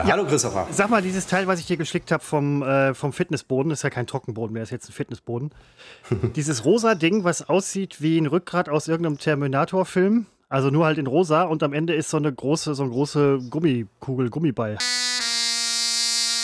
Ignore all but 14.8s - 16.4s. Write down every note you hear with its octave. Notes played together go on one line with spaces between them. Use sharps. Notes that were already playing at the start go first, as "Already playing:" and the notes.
Already playing: B3
A#3